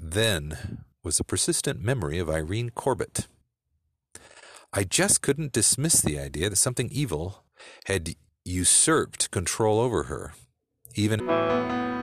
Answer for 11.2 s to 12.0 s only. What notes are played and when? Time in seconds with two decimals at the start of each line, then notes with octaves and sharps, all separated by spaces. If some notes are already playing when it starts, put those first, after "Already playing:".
Already playing: F#3 B3
11.28 A2 E3
11.50 B3
11.69 B3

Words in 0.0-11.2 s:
then was a persistent memory of Irene Corbett. I just couldn't dismiss the idea that something evil had usurped control over her even